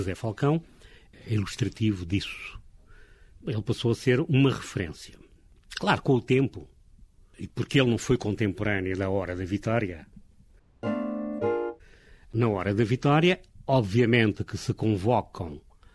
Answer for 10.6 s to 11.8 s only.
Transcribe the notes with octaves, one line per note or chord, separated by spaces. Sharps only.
A3 B3 D4 C5 F5
D4 F4 G#4 A#4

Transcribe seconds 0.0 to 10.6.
Zé Falcão, é ilustrativo disso. Ele passou a ser uma referência. Claro, com o tempo, e porque ele não foi contemporâneo da hora da vitória,